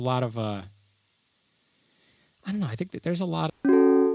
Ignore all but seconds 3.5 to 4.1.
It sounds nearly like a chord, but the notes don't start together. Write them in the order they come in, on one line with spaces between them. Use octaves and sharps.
C#4 F#4 A4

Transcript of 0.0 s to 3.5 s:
lot of uh, I don't know. I think that there's a lot